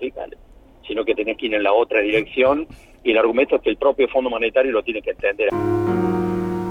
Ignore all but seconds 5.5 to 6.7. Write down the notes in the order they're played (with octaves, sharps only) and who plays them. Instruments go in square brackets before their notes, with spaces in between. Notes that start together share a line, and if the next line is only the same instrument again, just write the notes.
[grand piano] G#2 [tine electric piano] F4
[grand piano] F#3 A#3 D#4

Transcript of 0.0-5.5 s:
fiscales, sino que tenés que ir en la otra dirección y el argumento es que el propio Fondo Monetario lo tiene que entender